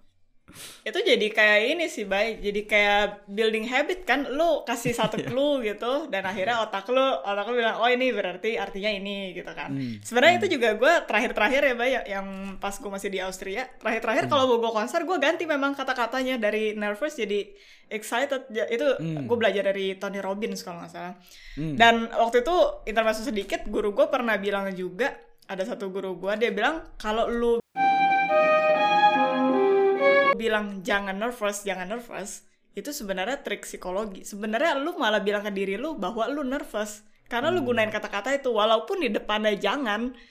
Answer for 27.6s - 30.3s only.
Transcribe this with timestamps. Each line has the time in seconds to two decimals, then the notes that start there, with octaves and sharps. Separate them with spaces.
27.78 G5
28.31 D#5
28.78 G#5
29.18 C4
29.52 G4
29.99 C#5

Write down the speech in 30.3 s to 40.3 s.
bilang jangan nervous jangan nervous itu sebenarnya trik psikologi sebenarnya lu malah bilang ke diri lu bahwa lu nervous karena hmm. lu gunain kata-kata itu walaupun di depannya jangan